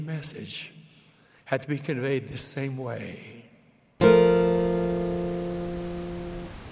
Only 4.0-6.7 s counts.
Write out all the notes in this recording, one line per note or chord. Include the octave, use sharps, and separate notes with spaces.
F3 A3 A#4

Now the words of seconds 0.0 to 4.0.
message had to be conveyed the same way.